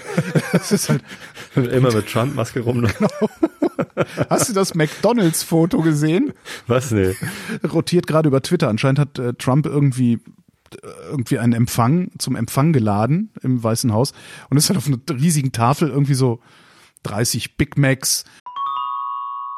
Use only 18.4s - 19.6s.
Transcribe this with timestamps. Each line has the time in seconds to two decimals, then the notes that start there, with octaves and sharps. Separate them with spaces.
18.46 B5
18.56 C#6
18.66 D#6
18.76 B5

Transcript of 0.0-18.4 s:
Das ist halt, Immer mit Trump-Maske rum. hast du das McDonalds-Foto gesehen? Was? Nee. Rotiert gerade über Twitter. Anscheinend hat äh, Trump irgendwie äh, irgendwie einen Empfang zum Empfang geladen im Weißen Haus und ist halt auf einer riesigen Tafel irgendwie so 30 Big Macs,